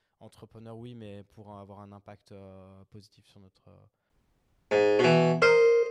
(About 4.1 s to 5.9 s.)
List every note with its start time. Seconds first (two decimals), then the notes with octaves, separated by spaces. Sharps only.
4.71 G#2
4.99 B2 E3
5.42 A#4 C5 D#5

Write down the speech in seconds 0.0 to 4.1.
entrepreneur, oui, mais pour avoir un impact euh, positif sur notre euh,